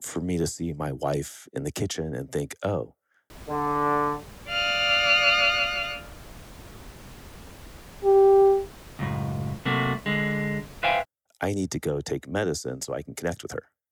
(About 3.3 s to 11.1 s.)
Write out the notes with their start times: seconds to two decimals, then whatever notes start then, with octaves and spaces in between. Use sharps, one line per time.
3.49 D3
4.50 D5 F5 D#6 F6 F#6
8.04 G4
8.99 C#2 F#2 A2
9.65 C3 F#3 A3 A#3 F#4
10.06 D3 G#3
10.83 B4 C5 E5 F5 G5 G#5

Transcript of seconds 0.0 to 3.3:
for me to see my wife in the kitchen and think, oh,